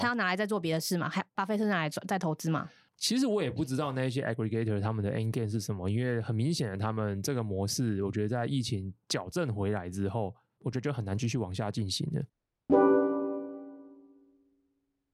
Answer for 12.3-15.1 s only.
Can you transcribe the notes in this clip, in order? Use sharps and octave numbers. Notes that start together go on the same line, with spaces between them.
C#4 D4 G4 B4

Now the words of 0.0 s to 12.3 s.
他要拿来再做别的事嘛？还巴菲特拿来再投资嘛？其实我也不知道那些 aggregator 他们的 end game 是什么，因为很明显的，他们这个模式，我觉得在疫情矫正回来之后，我觉得就很难继续往下进行了。